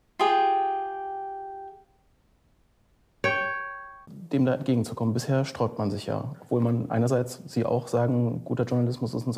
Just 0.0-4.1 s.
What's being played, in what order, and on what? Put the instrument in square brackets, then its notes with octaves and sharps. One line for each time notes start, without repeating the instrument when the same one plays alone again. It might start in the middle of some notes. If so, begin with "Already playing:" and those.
[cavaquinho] F4 G4 G#4 G5
[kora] C#5 G5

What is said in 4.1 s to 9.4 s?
dem da entgegenzukommen? Bisher sträubt man sich ja, obwohl man einerseits Sie auch sagen, guter Journalismus ist uns